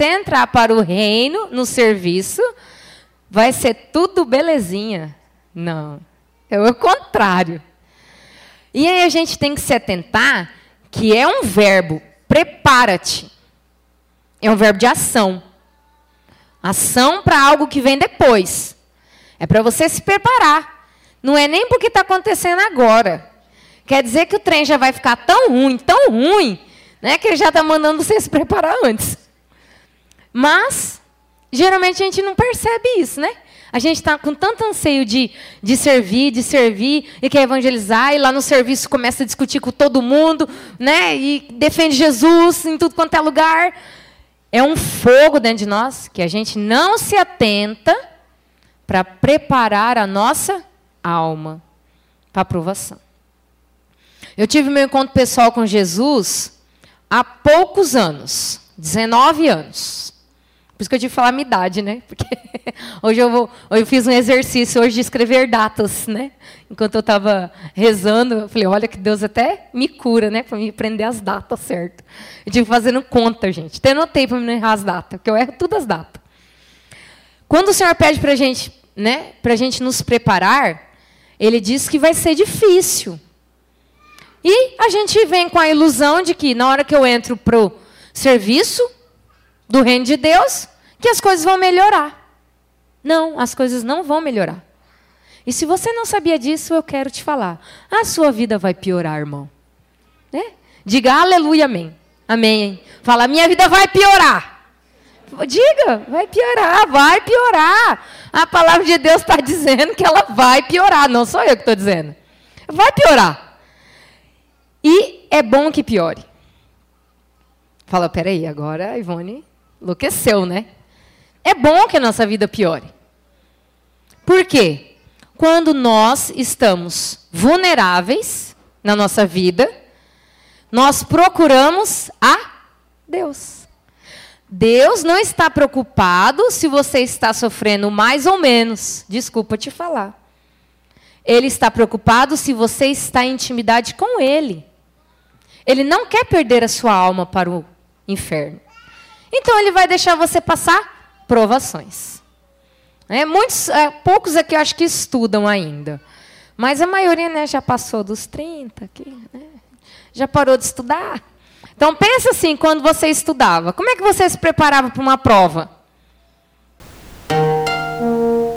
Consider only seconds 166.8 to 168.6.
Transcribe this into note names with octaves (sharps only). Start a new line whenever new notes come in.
D#3
F5
A#3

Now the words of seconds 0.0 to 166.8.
entrar para o reino, no serviço, vai ser tudo belezinha. Não. É o contrário. E aí a gente tem que se atentar que é um verbo, prepara-te. É um verbo de ação. Ação para algo que vem depois. É para você se preparar. Não é nem porque está acontecendo agora. Quer dizer que o trem já vai ficar tão ruim, tão ruim, né? Que ele já está mandando você se preparar antes. Mas, geralmente a gente não percebe isso, né? A gente está com tanto anseio de, de servir, de servir, e quer evangelizar, e lá no serviço começa a discutir com todo mundo, né? E defende Jesus em tudo quanto é lugar. É um fogo dentro de nós que a gente não se atenta para preparar a nossa alma para a aprovação. Eu tive meu encontro pessoal com Jesus há poucos anos, 19 anos. Por isso que eu tive que falar a minha idade, né? Porque hoje eu, vou, eu fiz um exercício hoje de escrever datas, né? Enquanto eu estava rezando, eu falei, olha que Deus até me cura, né? Para me aprender as datas certo. Eu tive fazendo conta, gente. Até anotei para não errar as datas, porque eu erro todas as datas. Quando o Senhor pede para gente, né? A gente nos preparar, Ele diz que vai ser difícil. E a gente vem com a ilusão de que na hora que eu entro para o serviço do reino de Deus, que as coisas vão melhorar. Não, as coisas não vão melhorar. E se você não sabia disso, eu quero te falar. A sua vida vai piorar, irmão. Né? Diga aleluia, amém. Amém. Fala, minha vida vai piorar. Diga, vai piorar, vai piorar. A palavra de Deus está dizendo que ela vai piorar, não sou eu que estou dizendo. Vai piorar. E é bom que piore. Fala, peraí, agora Ivone enlouqueceu, né? É bom que a nossa vida piore. Por quê? Quando nós estamos vulneráveis na nossa vida, nós procuramos a Deus. Deus não está preocupado se você está sofrendo mais ou menos. Desculpa te falar. Ele está preocupado se você está em intimidade com Ele. Ele não quer perder a sua alma para o inferno. Então ele vai deixar você passar provações. É, muitos, é, poucos aqui eu acho que estudam ainda. Mas a maioria né, já passou dos 30 aqui, né? já parou de estudar. Então pensa assim, quando você estudava, como é que você se preparava para uma prova?